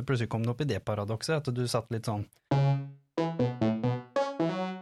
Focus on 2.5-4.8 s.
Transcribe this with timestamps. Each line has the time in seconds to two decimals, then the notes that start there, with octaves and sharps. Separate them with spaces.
2.51 C#3
3.17 E3
3.39 B2
3.61 A2
3.83 B2
4.16 C#4
4.39 E3
4.49 F#3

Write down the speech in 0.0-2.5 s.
Plutselig kom det opp i det paradokset, at du satt litt sånn